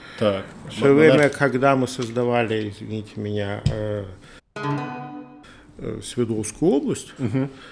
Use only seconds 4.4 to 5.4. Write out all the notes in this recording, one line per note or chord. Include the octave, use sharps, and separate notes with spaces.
G#3
D3
A2
B3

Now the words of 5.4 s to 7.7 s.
э, Свердловскую область, Мгм.